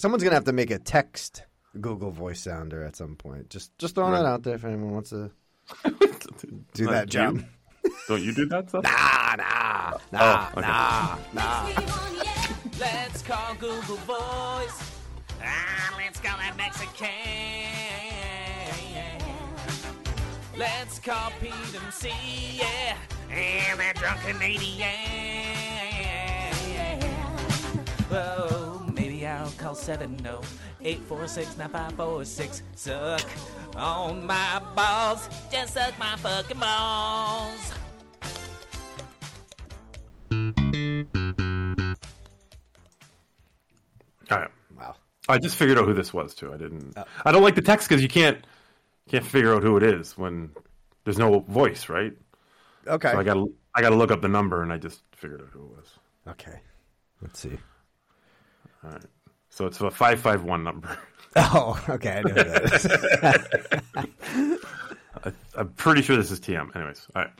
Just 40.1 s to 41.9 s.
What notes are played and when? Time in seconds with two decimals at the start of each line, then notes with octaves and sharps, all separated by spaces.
40.31 A2
40.57 C#2
40.73 D3
41.14 F#2
41.38 F#2
41.78 F#2